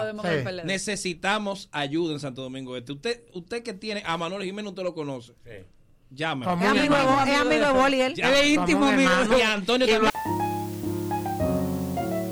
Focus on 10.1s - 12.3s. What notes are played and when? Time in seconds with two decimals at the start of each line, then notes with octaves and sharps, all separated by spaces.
10.15 A5
10.25 G#2 A#5
10.28 F3
10.40 G#5
10.83 G#2 F3
11.11 G#5
11.26 G5
11.40 F2 C#3 F#3 D#5
11.97 F#3 F5
11.99 A2
12.11 E5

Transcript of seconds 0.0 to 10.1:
podemos con el PLD. Necesitamos ayuda en Santo Domingo Este. Usted, usted que tiene a Manuel Jiménez, usted lo conoce. Llame. Como Es amigo, de es amigo de Boli, él. Es íntimo amigo. Y Antonio Y lo